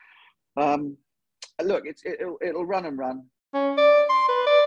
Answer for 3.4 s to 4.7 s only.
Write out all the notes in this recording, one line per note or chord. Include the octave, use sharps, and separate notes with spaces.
C#4
D5
C6
B4
D5